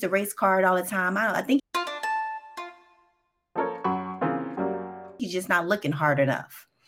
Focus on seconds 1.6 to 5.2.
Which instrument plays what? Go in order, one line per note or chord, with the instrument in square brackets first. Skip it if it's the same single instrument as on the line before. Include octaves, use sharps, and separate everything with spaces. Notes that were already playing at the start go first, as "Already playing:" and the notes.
[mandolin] F4
D4
A5
F4
[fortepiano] F3 A#3 A4 A#4 C#5
F#2 F#3 B5 C#6
C#3 E3 A#3 C4 F4
F#2 F#3 G3 A#3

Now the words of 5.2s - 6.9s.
he's just not looking hard enough.